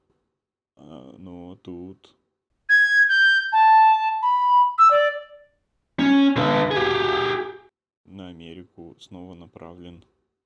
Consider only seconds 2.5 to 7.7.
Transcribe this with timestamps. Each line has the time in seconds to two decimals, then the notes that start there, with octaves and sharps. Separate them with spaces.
2.69 G#6
3.09 G6
3.52 A5
4.22 B5
4.78 E6
4.90 D5
5.99 C#4
6.36 D3 B4
6.71 G4 G#4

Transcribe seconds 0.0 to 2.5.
А, но тут